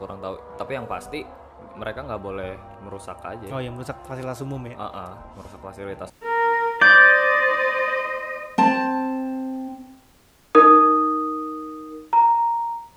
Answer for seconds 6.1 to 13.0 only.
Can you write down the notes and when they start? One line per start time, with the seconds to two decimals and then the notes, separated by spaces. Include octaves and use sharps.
6.23 A#4
6.81 C5 D5 D#5 G6
8.58 C4 A5
10.55 D#4 A#4 D#6
12.13 A#5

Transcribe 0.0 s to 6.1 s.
kurang tahu. Tapi yang pasti mereka nggak boleh merusak aja. Oh, yang merusak fasilitas umum ya. Ah, ah, merusak fasilitas